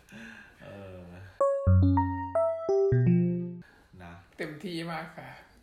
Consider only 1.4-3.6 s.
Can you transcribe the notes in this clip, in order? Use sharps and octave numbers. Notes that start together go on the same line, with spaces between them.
C#5
F#2
C#4
A#5
E5
G4
B2
F3